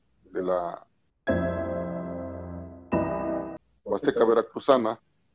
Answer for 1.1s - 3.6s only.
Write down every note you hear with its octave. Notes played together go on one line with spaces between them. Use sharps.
C2 F2 C5 E5 G#6
C2 E3 D#5 B5 E7